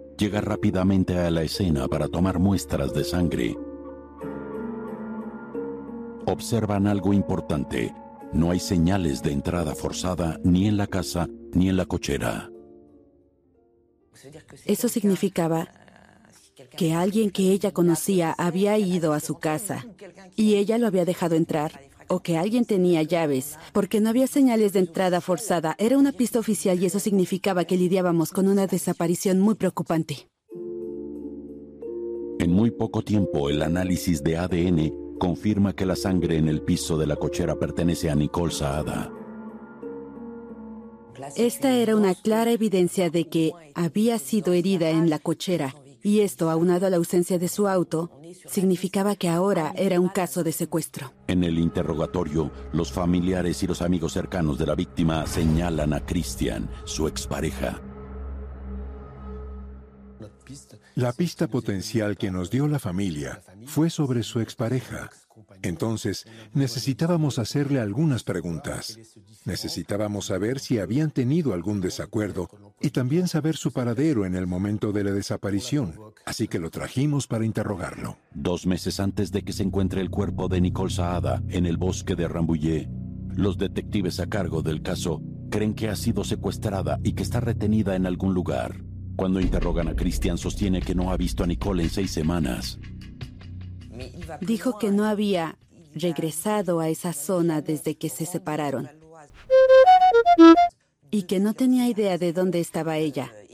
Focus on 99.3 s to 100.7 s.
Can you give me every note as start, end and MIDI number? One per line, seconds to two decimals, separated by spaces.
99.50 99.66 72
99.68 99.85 72
99.85 99.97 78
100.00 100.10 78
100.13 100.20 70
100.25 100.33 77
100.38 100.54 64
100.56 100.64 77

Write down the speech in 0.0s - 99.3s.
llega rápidamente a la escena para tomar muestras de sangre. Observan algo importante. No hay señales de entrada forzada ni en la casa ni en la cochera. Eso significaba que alguien que ella conocía había ido a su casa y ella lo había dejado entrar o que alguien tenía llaves, porque no había señales de entrada forzada. Era una pista oficial y eso significaba que lidiábamos con una desaparición muy preocupante. En muy poco tiempo, el análisis de ADN confirma que la sangre en el piso de la cochera pertenece a Nicole Saada. Esta era una clara evidencia de que había sido herida en la cochera y esto, aunado a la ausencia de su auto, significaba que ahora era un caso de secuestro. En el interrogatorio, los familiares y los amigos cercanos de la víctima señalan a Christian, su expareja. La pista potencial que nos dio la familia fue sobre su expareja. Entonces, necesitábamos hacerle algunas preguntas. Necesitábamos saber si habían tenido algún desacuerdo y también saber su paradero en el momento de la desaparición. Así que lo trajimos para interrogarlo. Dos meses antes de que se encuentre el cuerpo de Nicole Saada en el bosque de Rambouillet, los detectives a cargo del caso creen que ha sido secuestrada y que está retenida en algún lugar. Cuando interrogan a Christian, sostiene que no ha visto a Nicole en seis semanas. Dijo que no había regresado a esa zona desde que se separaron